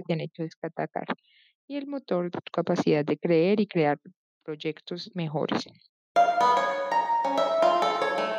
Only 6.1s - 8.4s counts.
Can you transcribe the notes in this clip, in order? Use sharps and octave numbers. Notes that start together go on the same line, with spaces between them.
F5
B3
C#5
A#5
C#4
E5
F4
A4
C#5
A3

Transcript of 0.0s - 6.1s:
te han hecho descatacar y el motor de tu capacidad de creer y crear proyectos mejores.